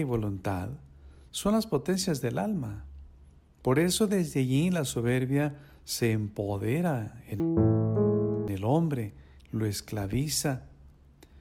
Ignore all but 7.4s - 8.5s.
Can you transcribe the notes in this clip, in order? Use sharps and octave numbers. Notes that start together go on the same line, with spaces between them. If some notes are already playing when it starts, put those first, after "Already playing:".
Already playing: E3
A2
G#3